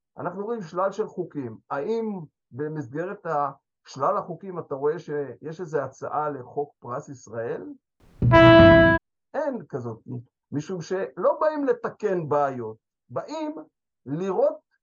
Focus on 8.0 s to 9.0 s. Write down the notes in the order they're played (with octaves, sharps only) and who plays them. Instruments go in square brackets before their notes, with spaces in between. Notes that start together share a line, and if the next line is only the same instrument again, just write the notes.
[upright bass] A#2
[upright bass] B2 [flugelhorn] E4
[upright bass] G2
G2
E2